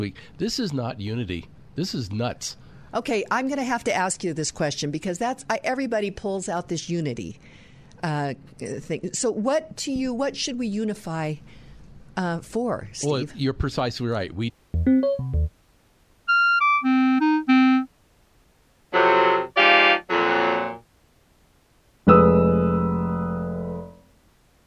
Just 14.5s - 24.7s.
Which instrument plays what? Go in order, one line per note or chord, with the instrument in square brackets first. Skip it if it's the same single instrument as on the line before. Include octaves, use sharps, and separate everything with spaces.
[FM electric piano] E2
C4
C#5
C3
D#2
[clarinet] F6
D6
C4
D#4
C4
[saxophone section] F2 C3 F#3
F3 G#3 D#4 G4 D5 F5
F2 A#2 F#3
[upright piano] F1 G#3 B4 D#6 E6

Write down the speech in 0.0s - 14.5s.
week. This is not unity. This is nuts. Okay, I'm going to have to ask you this question because that's I, everybody pulls out this unity uh, thing. So, what to you? What should we unify uh, for, Steve? Well, you're precisely right. We